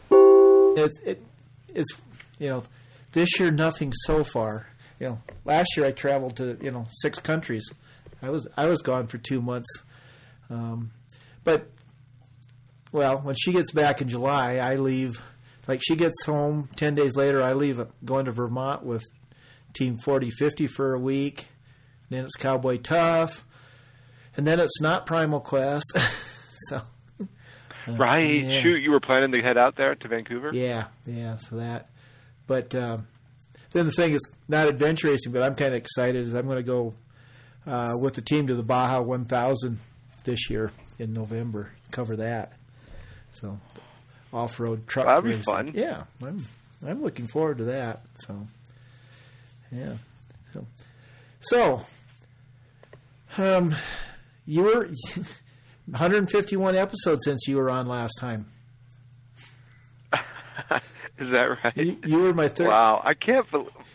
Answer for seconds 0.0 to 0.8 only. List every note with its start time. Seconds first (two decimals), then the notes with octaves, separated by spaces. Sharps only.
0.11 E4 G4 C5